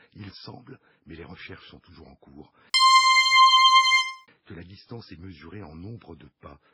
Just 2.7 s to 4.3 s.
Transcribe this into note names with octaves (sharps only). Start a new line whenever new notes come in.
C6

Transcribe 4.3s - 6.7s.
que la distance est mesurée en nombre de pas